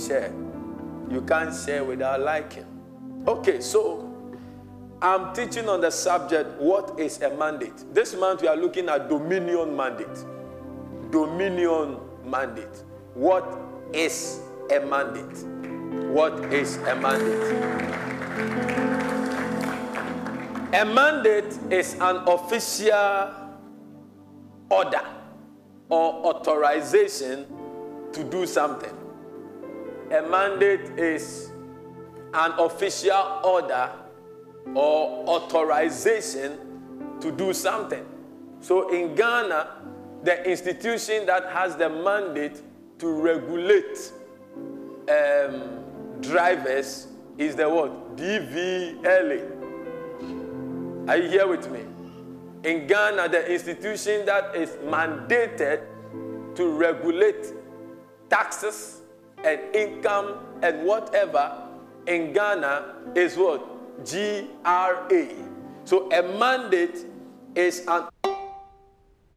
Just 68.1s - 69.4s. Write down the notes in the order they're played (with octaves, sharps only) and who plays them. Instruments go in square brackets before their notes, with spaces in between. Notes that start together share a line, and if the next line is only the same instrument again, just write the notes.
[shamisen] G4